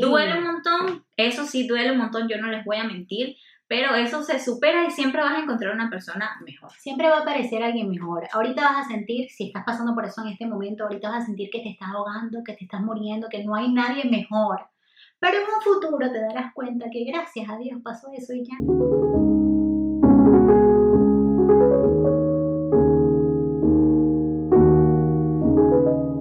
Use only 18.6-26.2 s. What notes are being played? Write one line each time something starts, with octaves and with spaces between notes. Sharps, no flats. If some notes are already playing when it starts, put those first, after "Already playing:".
Already playing: D#2 C#3
F#4
B4
G#4
G#4
C#2 C#3 D#4
C#2 B2 C#4
C#4
G#4
F#4
G#4
C#2 C#3
F#4
G#4
B4
C#5
D#2 D#3 G#4
C#5
D#2 C#3 G#4
D#2 D#3
D#2 D#3 F#4
D#2 C#3 D#4
G#4
B4
D#5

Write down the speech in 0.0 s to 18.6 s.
Duele un montón, eso sí duele un montón, yo no les voy a mentir, pero eso se supera y siempre vas a encontrar una persona mejor. Siempre va a aparecer alguien mejor. Ahorita vas a sentir, si estás pasando por eso en este momento, ahorita vas a sentir que te estás ahogando, que te estás muriendo, que no hay nadie mejor. Pero en un futuro te darás cuenta que gracias a Dios pasó eso y ya